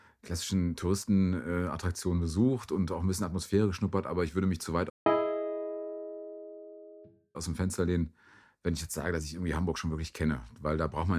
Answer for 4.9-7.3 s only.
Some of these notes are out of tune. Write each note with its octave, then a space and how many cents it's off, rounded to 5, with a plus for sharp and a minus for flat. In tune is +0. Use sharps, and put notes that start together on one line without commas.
E4 +0 G#4 +0 D#5 +0